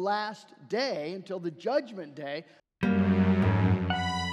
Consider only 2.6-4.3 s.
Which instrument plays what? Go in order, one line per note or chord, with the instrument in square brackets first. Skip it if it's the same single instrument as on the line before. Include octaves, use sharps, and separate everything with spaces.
[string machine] F#2 [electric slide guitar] G3 [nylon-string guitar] A#3
[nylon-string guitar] F2 [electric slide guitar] G#2
[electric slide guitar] F#5 [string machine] B5